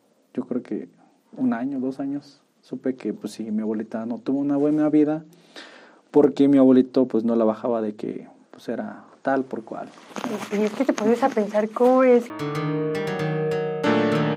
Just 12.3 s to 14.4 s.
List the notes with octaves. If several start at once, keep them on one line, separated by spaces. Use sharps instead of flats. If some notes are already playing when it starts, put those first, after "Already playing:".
Already playing: A2 D#4
D3
D#3
G3
F#3
D#3
F#3
A#2 F#3 A3 D4 A4
D#3 F#3